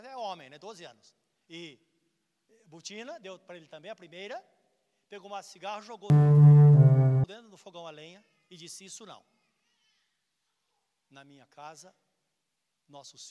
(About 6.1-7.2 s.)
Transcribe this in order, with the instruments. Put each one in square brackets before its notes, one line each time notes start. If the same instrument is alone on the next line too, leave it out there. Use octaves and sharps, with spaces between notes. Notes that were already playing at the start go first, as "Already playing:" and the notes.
Already playing: [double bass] D3
D3
C3